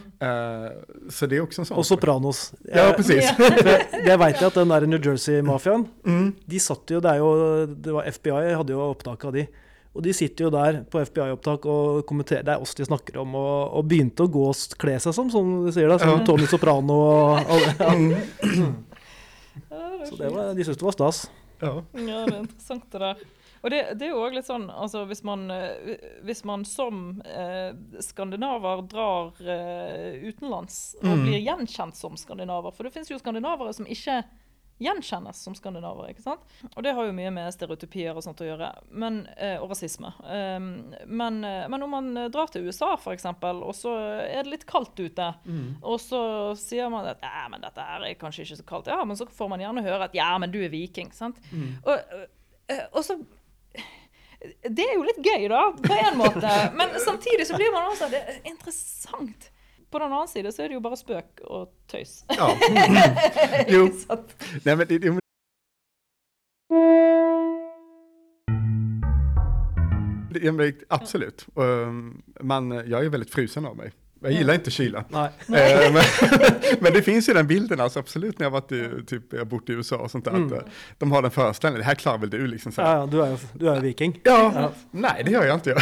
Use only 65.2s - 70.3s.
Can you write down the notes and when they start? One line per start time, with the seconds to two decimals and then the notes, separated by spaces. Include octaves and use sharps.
66.71 E4
68.48 A2
69.03 C#2
69.37 E1
69.77 E2
69.92 G#2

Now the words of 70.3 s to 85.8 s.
men. Um, man, jag är frusen av mig. Jag gillar inte kyla. Nej. Eh, men, men det finns ju den bilden, alltså absolut när jag varit i, typ, jag bott i USA och sånt där. Att, eh, de har den föreställningen, det här klarar väl du liksom. Så. Ja, ja, du er du är viking. Ja, nej det gör jag inte.